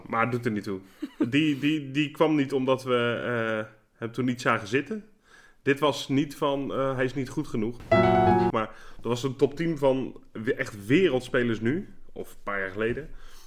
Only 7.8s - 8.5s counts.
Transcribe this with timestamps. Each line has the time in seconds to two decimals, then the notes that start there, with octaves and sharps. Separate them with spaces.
7.91 A#2 F#3 E5
8.03 F#5
8.15 F#5
8.27 A#2 F#3 G#5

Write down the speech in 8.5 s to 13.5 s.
Maar dat was een top 10 van echt wereldspelers nu. Of een paar jaar geleden.